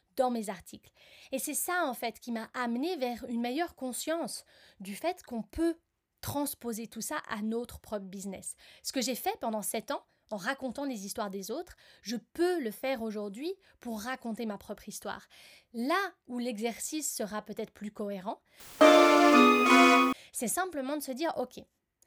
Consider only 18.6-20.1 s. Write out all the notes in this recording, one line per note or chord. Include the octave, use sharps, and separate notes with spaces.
A#3 C4 D4 F4 A4 D#5 D6
B3 G#4 D5 D#6
C4 F4 B4 C#6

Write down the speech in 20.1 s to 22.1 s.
c'est simplement de se dire, ok,